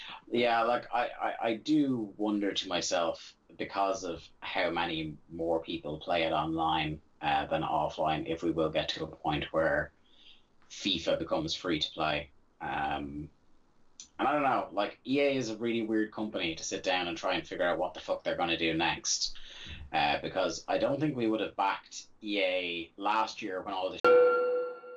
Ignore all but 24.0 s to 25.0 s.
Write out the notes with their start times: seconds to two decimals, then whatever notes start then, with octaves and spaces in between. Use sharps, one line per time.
24.04 B4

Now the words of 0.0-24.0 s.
Yeah, like I, I, I do wonder to myself because of how many more people play it online uh, than offline. If we will get to a point where FIFA becomes free to play. Um, and I don't know, like EA is a really weird company to sit down and try and figure out what the fuck they're going to do next. Uh, because I don't think we would have backed EA last year when all this